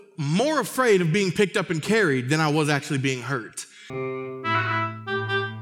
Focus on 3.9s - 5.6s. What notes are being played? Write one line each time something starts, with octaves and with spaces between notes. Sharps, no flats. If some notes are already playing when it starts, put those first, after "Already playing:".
Already playing: C3
A2 E4
F#4
E4
A2 G4
G4